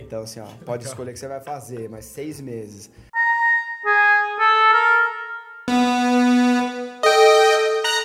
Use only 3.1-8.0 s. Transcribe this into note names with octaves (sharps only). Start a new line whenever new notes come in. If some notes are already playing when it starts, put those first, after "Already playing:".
A#5
G#4
A4
A#4
B3
A4 D#5 G5
A#5 F#6 A#6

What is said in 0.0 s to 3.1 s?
Então, assim, ó, pode escolher o que você vai fazer, mas seis meses.